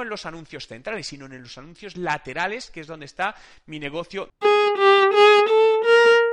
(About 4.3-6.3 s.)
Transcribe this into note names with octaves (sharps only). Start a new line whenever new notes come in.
G#4
G4
G#4
A4
A#4